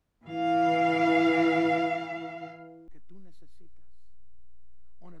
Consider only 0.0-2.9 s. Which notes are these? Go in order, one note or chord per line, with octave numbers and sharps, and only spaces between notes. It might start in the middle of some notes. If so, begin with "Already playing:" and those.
E3 F5